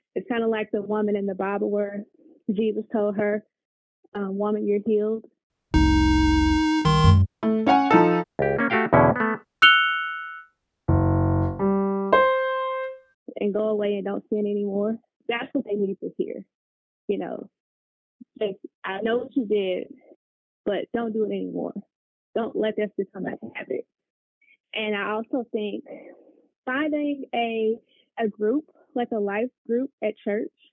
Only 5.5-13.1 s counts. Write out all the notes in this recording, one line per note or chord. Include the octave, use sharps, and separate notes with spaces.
F1 C2 D#4
C2 D#3 C6
F#2 G#3
A3
C#4 C#5 F#5 G#5
F3 D#4 A4
C#2 G4
A#3 C#4
A3 F#4 G4 F5 G5
E2 B2 D3 C#4 E4
A3 B3
E6 F#6 C#7 F7 G7
F#1
G3
C5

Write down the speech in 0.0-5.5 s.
It's kind of like the woman in the Bible where Jesus told her, um, Woman, you're healed